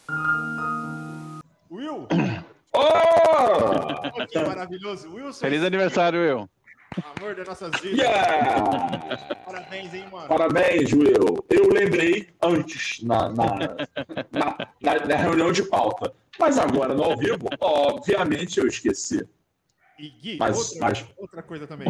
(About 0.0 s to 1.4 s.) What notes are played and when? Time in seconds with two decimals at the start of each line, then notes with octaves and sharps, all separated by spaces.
0.08 D#3 F6
0.16 D#6
0.25 F6
0.34 A#3
0.58 A#3 D#6
0.83 D#3
1.08 F4